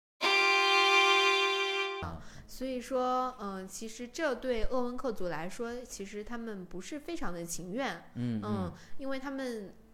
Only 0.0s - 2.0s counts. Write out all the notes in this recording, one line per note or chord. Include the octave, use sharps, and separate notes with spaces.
F4 G4